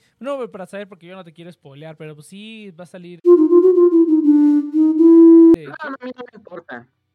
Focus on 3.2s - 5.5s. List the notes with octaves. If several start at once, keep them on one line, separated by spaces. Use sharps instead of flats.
F4
D#4
F4
F#4
F4
E4
D#4
D4
D#4
E4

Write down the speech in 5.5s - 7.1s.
eh, No, no, a mí no me importa.